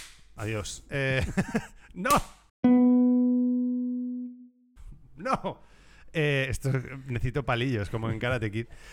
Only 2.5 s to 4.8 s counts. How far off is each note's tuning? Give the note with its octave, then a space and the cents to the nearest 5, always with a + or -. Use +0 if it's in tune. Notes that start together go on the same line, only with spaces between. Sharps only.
B3 +5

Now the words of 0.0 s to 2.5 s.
Adiós. Eh, ¡No!